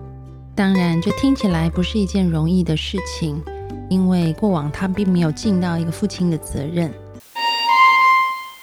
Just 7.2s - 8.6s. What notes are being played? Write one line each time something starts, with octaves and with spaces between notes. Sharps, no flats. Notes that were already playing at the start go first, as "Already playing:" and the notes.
A#5
C6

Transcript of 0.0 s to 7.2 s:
当然，这听起来不是一件容易的事情，因为过往他并没有尽到一个父亲的责任。